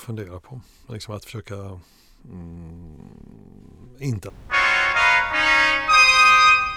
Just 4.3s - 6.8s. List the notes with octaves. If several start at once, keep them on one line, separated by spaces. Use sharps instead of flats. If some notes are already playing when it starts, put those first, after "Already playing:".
B3 C4 D#4 F4 F#4 C#5
A#4 B4 C#5 D#5 F5
C#4 D#4
G4 C5 G5 D#6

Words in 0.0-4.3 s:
fundera på. Liksom att försöka mm, inte